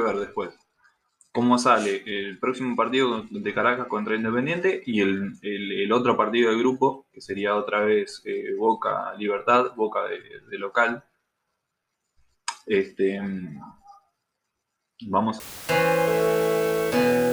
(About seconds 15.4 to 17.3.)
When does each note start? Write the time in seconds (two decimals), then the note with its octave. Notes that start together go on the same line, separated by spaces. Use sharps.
15.69 E3 C#4 C5
16.07 A3
16.92 B2 E3 C#4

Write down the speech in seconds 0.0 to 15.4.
ver después cómo sale el próximo partido de Caracas contra Independiente y el, otro partido del grupo, que sería otra vez eh, Boca Libertad, Boca de, local. Este, vamos